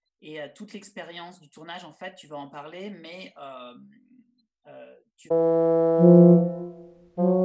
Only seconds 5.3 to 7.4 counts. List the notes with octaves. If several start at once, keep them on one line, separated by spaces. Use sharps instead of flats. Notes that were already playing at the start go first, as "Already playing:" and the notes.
Already playing: E3
F3
F3 F#3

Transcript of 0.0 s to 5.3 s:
Et euh, toute l'expérience du tournage, en fait, tu vas en parler, mais euh, tu